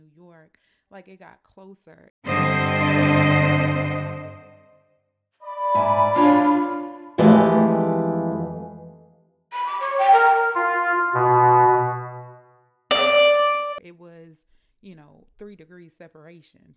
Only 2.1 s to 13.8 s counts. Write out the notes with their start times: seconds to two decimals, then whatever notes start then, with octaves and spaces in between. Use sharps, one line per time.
2.25 G2 D3 C4 C5 D#5
5.42 D5 B5
5.74 G#2 E5 G#5
6.16 D4 F4 C#5
7.18 F2 E3 G#3 A3 G4 D#5
9.53 B5
9.66 D6
9.80 C#5
9.98 G5
10.12 A#4
10.55 F4
11.14 B2
12.91 D5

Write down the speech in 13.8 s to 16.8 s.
It was, you know, three degrees separation,